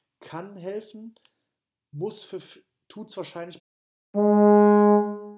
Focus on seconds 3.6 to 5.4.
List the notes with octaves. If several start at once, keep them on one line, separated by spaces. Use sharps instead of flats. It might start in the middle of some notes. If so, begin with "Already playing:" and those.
G#3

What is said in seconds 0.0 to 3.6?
Kann helfen, muss für, tut es wahrscheinlich